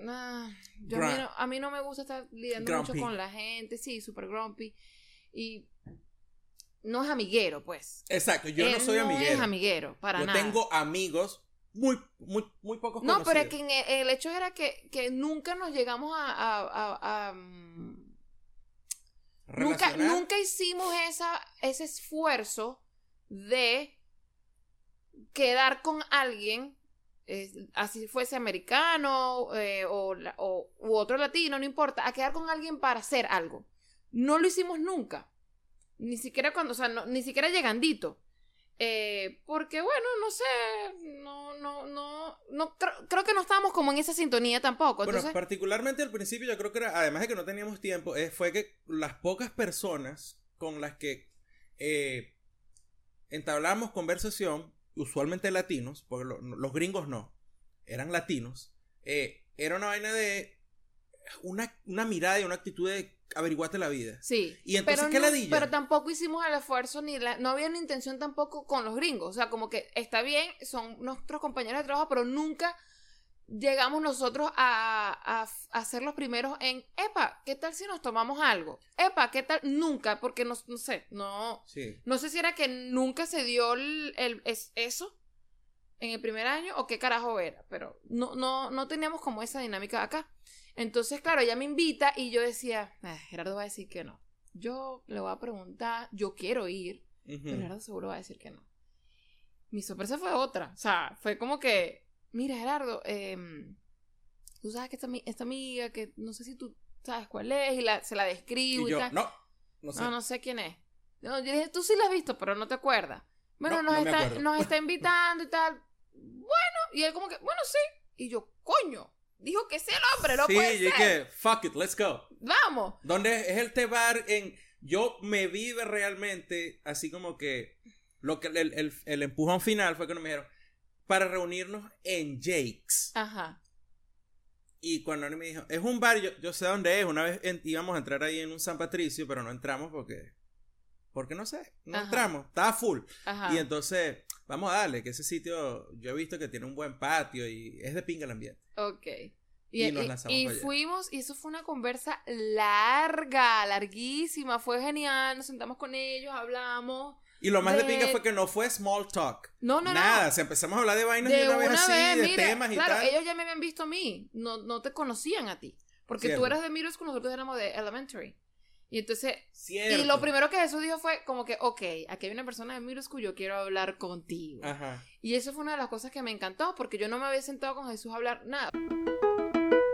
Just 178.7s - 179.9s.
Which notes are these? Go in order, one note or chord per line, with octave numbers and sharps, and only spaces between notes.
E4
E4
B4
G#4
E4
E4
B4